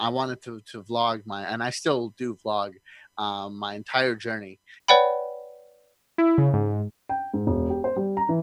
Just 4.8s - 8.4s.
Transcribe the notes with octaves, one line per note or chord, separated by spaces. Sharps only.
B4 C#5 D5 F#5 G5 B5
E4
C#3
G#2
G5
G#2
E1
G4
C5
G3
A#5
E3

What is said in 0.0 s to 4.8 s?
I wanted to to vlog my, and I still do vlog um, my entire journey,